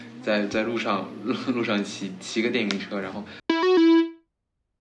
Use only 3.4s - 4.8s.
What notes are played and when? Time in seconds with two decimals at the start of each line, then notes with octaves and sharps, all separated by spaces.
3.49 E4
3.63 F#4
3.77 E4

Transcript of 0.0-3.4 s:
在在路上路路上骑骑个电瓶车，然后